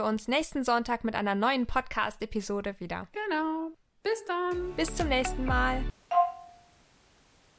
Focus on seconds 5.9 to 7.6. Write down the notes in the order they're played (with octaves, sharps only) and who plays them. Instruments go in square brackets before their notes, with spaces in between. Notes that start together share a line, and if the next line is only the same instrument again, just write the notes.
[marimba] F5 F#5 C6